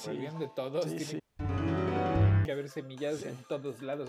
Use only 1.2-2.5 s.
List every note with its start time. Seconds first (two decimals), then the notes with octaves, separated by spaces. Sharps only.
1.39 F#2 D3
1.49 C#3
1.58 E3
1.68 F#3
1.77 G3
1.87 B3
1.96 C#4
2.06 E3
2.15 G2